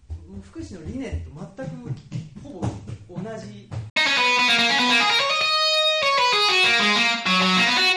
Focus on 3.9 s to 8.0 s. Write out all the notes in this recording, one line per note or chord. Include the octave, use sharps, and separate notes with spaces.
D#4
C#4
B3
B3
A#3
A#3
C#4
B3
A#3
G#4
A#4
C#5
D#5
D#5
C#5
B4
G#4
F#4
A#3
G#3
A#3
F#3
F#3
A#3
B3
F#4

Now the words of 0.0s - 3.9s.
福祉の理念と全くほぼ同じ